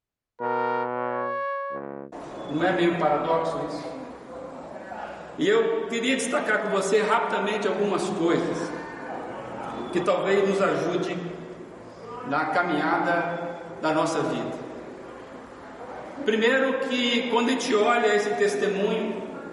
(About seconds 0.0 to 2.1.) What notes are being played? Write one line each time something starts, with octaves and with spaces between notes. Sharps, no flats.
B2 A#4
C#5
C#2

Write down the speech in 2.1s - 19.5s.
Não é meio paradoxo isso? E eu queria destacar com você rapidamente algumas coisas que talvez nos ajude na caminhada da nossa vida. Primeiro que quando a gente olha esse testemunho,